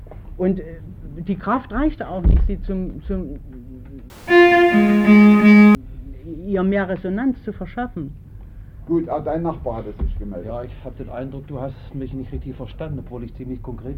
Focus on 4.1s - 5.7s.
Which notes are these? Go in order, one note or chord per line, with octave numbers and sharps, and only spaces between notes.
F4
G#3
G#3
G#3